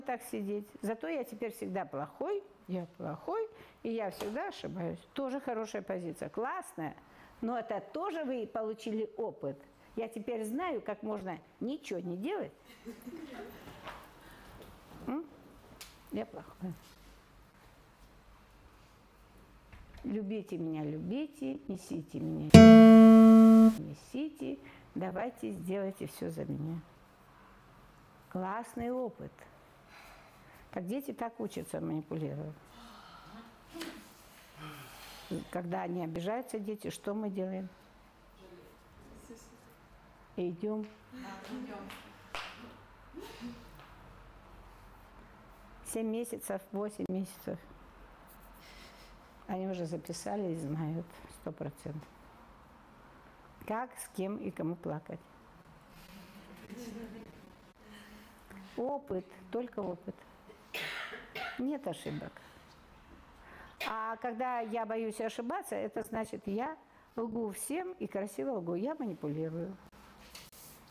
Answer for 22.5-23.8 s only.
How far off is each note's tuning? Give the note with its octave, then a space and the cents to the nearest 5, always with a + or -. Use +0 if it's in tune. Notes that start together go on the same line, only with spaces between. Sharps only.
A3 +25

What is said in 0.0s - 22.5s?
так сидеть. Зато я теперь всегда плохой, я плохой, и я всегда ошибаюсь. Тоже хорошая позиция. Классная. Но это тоже вы получили опыт. Я теперь знаю, как можно ничего не делать. Я плохой. Любите меня, любите, несите меня,